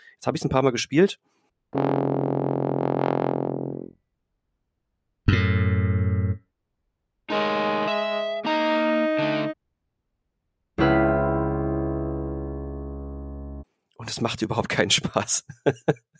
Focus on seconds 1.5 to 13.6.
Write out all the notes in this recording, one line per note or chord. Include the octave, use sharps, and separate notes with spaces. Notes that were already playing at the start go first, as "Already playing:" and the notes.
F1 C#3
F#2 A2
G#3 D#4 A#4 C#5
E5
A#3 D#4 A#5
D3 A3
C#2 C4 C#4 E4 B4 F6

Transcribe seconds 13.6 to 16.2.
und es macht überhaupt keinen Spaß.